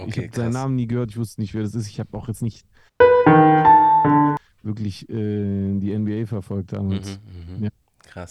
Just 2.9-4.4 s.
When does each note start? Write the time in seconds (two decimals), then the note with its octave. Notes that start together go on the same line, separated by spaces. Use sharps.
3.00 B4
3.26 D#3
3.65 A5
4.05 D3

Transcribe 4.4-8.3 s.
wirklich äh, die NBA verfolgt damals. Mhm, mhm. Ja. Krass.